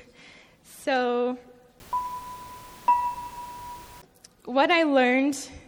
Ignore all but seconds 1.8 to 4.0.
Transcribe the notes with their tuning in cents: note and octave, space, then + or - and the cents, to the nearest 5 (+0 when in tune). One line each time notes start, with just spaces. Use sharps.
B5 +10
B5 -25